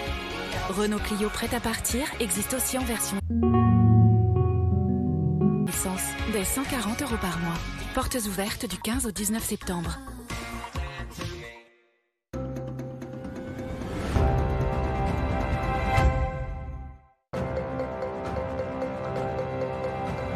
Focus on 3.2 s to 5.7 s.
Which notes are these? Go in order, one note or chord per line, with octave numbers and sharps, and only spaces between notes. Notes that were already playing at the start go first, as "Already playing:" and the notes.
Already playing: E2
A#3
F#4
A2
F#4
F#3
A2
F3
F2
C3 F#4
F2
G3
B3
D#3
C3
G#3 F#4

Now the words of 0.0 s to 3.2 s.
Renault Clio prêt à partir existe aussi en version